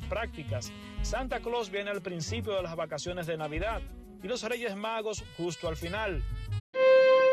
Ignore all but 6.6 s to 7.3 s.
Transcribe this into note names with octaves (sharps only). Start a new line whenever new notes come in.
C5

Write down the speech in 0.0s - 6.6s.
prácticas. Santa Claus viene al principio de las vacaciones de Navidad y los Reyes Magos justo al final.